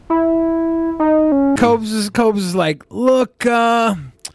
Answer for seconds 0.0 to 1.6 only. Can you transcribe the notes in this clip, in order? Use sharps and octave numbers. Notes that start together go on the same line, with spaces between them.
E4
D#4
C#4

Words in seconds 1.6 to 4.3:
Cobes is Cobes is like, look, uh,